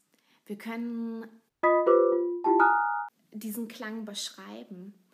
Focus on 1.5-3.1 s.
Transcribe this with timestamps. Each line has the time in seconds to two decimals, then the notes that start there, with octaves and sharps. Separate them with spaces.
1.63 F4 D#5 B5 D#6 B6
1.86 F4 G4 B4 C5 D6
2.12 F4
2.44 E4 F4 G4 G5 A5
2.59 G#5 A#5 D#6 F6 F#6